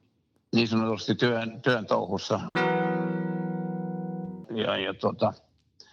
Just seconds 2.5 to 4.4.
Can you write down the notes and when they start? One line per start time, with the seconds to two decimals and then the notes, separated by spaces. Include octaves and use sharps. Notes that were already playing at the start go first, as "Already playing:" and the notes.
2.55 E3 F#3 B3 A#4 F#5 B5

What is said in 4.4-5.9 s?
Ja, ja tota,